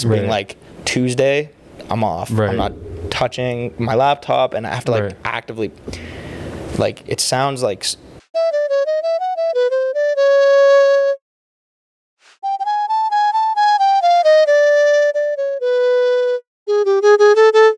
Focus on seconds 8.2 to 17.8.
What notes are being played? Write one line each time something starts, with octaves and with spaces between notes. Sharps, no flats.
E5
D5
C#5
D#5
E5
F#5
E5
B4
C5
D5
C#5
G5
G5
G#5
A5
G#5
A5
G#5
G5
F5
D#5
D5
D5
C#5
B4
G#4
G4
G#4
G#4
A4
A4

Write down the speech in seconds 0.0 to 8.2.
Being Right. like Tuesday, I'm off. Right. I'm not touching my laptop, and I have to like Right. actively. Like it sounds like s-